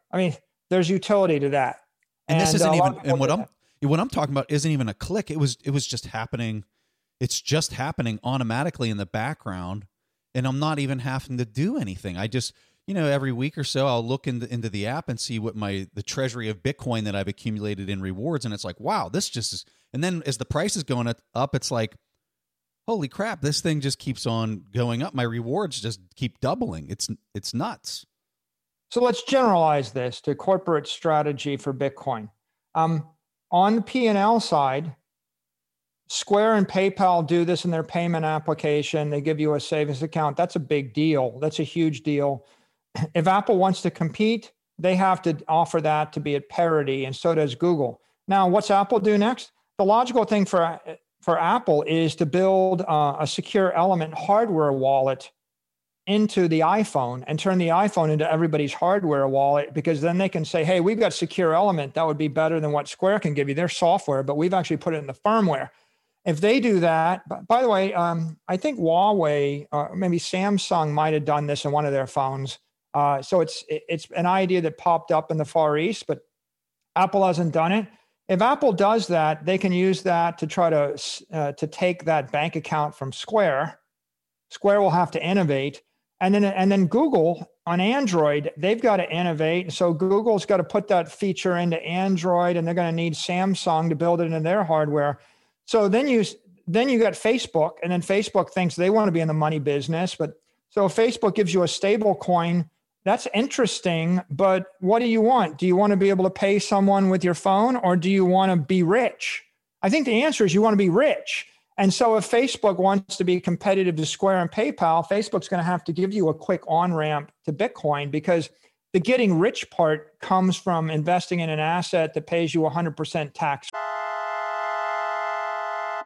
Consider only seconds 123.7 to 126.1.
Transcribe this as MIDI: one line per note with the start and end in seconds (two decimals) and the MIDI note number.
123.74 126.01 68
123.74 126.01 76
123.74 126.01 77
123.74 126.01 81
123.74 126.01 84
123.74 126.01 90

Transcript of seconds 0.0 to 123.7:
I mean, there's utility to that. And, and this isn't even and what I'm that. what I'm talking about isn't even a click. It was it was just happening it's just happening automatically in the background and I'm not even having to do anything. I just, you know, every week or so I'll look into, into the app and see what my the treasury of Bitcoin that I've accumulated in rewards and it's like, wow, this just is and then as the price is going up, it's like holy crap, this thing just keeps on going up. My rewards just keep doubling. It's it's nuts. So let's generalize this to corporate strategy for Bitcoin. Um, on the P&L side, Square and PayPal do this in their payment application. They give you a savings account. That's a big deal. That's a huge deal. If Apple wants to compete, they have to offer that to be at parity, and so does Google. Now, what's Apple do next? The logical thing for for Apple is to build uh, a secure element hardware wallet into the iPhone and turn the iPhone into everybody's hardware wallet because then they can say, hey, we've got secure element. That would be better than what Square can give you. Their software, but we've actually put it in the firmware. If they do that, by the way, um, I think Huawei, or uh, maybe Samsung might have done this in one of their phones. Uh, so it's it's an idea that popped up in the Far East, but Apple hasn't done it. If Apple does that, they can use that to try to uh, to take that bank account from Square. Square will have to innovate and then and then Google on Android, they've got to innovate. So Google's got to put that feature into Android, and they're going to need Samsung to build it into their hardware. So then you then you got Facebook, and then Facebook thinks they want to be in the money business. But so Facebook gives you a stable coin. That's interesting, but what do you want? Do you want to be able to pay someone with your phone, or do you want to be rich? I think the answer is you want to be rich. And so if Facebook wants to be competitive to Square and PayPal, Facebook's going to have to give you a quick on ramp to Bitcoin because the getting rich part comes from investing in an asset that pays you 100% tax